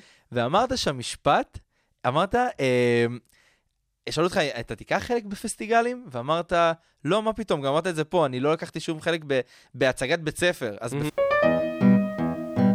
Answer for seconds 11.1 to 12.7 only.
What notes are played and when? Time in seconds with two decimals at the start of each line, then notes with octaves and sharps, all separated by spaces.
11.18 C#5
11.31 D5
11.42 E2 D#5
11.81 B2 G3
12.18 E2
12.56 B2 G3